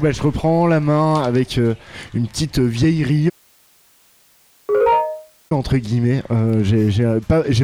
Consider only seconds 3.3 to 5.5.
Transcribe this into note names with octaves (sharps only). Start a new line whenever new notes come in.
G#4
C5
A#4
A#5
D#5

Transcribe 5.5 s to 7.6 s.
entre guillemets. Euh, j'ai